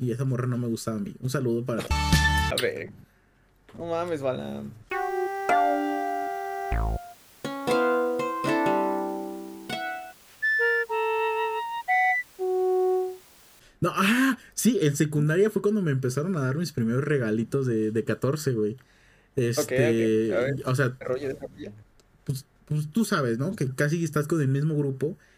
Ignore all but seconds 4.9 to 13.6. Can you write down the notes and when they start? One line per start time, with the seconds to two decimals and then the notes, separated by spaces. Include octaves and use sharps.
4.91 F#4 G4
5.49 D4 F5
6.71 A1
7.45 C#4
7.67 B3 E4 C5 F5
8.19 C5
8.44 C4 D4 E4 A4
8.66 G3
9.69 E5 F#5
10.43 A6
10.59 A#4
10.89 A4 A#5
11.88 F#5 B6
12.40 F#4